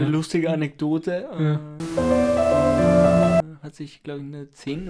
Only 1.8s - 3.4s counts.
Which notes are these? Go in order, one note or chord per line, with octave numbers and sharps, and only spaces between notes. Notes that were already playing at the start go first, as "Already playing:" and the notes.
Already playing: E3
E2 C5
D5
E2
E5
D3 C5
F3 D5
F3 E5
E5